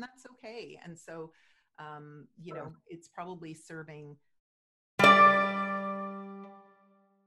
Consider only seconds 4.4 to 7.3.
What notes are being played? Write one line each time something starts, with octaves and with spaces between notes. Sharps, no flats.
G3 D5